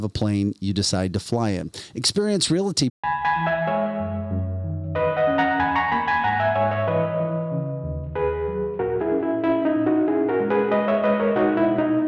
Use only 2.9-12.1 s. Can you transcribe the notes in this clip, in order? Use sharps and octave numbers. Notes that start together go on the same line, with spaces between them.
C#2 G#5 B5
G#5 B5
E3
E5 G#5
G#3 C#5 E5
F#2
F#2
D#3
E2 B4 D#5
D#5 F#5
C#4
F#5 A#5
E2 G#5 B5
A#5 C#6
A#3 G#5 B5
G#5 B5
G#2 F#5 A#5
E5 G#5
G#2 C#5 E5
C#5 E5
E3 B4 D#5
E3
C#3
D#2
D#2 G#4 B4
F#3
A#2 F#4 A#4
E4 G#4
C#4
E4
C#4 E4
D#4
A#2
D#4 F#4
C#4 E4 G#4
F#4 A#4
G#3
G#4 B4
G#3 B4 D#5
C#5 E5
G#3 B4 D#5
A#4 C#5
B2 D#4 F#4
E4
B2
D#4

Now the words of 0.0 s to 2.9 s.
a plane you decide to fly in. Experience Realty